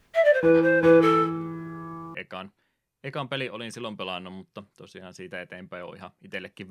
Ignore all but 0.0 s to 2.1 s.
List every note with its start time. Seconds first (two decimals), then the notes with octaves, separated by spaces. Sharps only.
0.15 E5
0.24 D5
0.33 C5
0.42 E3 B4
0.62 C5
0.82 E3 B4
1.01 A4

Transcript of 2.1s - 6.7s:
ekan, ekan peli olin silloin pelannut, mutta tosiaan siitä eteenpäin on ihan itsellekin